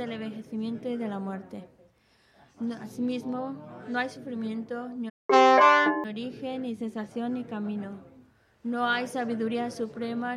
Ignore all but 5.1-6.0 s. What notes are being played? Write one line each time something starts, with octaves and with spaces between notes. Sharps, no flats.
C4 G4
D4 D5 G5 C6
D#4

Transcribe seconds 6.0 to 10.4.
origen, ni sensación, ni camino no hay sabiduría suprema,